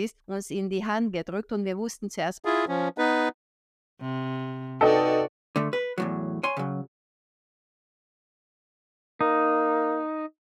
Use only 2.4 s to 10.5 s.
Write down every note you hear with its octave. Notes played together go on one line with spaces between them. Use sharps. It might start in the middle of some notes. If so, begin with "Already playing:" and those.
E4 F4 G#4
F3 C#4
B3 D#4 B4
C3
D#4 F#4 A4 B4 D5 D#5 G5
D3 A3
B4
E2 A2 F#3
C#5 G#5 C6
C#3 F#3
A#3 D#4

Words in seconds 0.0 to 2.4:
ist, uns in die Hand gedrückt und wir wussten zuerst